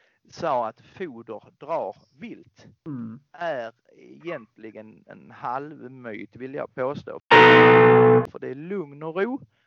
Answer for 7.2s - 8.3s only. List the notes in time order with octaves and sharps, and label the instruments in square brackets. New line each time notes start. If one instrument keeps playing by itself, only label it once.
[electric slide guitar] B2 A4 B4 A#5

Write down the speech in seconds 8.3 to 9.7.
För det är lugn och ro